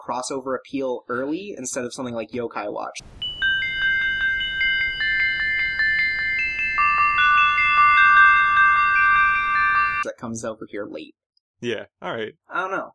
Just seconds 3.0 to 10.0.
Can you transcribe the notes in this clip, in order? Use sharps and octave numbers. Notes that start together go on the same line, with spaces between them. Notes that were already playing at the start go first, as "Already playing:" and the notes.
F#7
G6
C7
G6
G6
G6
F#7
C7
C7
A6
C7
A6
C7
A6
C7
A6
E7
E7
D6
D6
F#6
E7
C7
D6
G6
G6
G6
G6
D6
D7
G6
D7
A6
D6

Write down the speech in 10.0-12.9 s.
that comes over here late. Yeah. All right. I don't know,